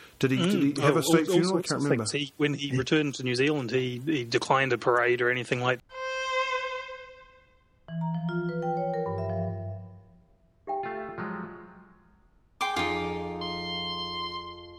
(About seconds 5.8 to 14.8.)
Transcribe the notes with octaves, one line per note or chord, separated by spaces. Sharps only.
C5
E3
A#5
F3
F4
B4
G5
C#5
A#4
G2
E5
F3
G4 E5 G5
A3 F4
F3 F#3 G#3
G#4 G5 C6 D6
F2 D#4 F4
C6